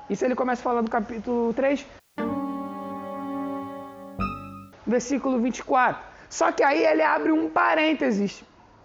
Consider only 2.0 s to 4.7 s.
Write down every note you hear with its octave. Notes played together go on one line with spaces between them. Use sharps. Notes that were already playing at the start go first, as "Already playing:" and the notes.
G3 A#3 C#4 D4
G1 D#6 E6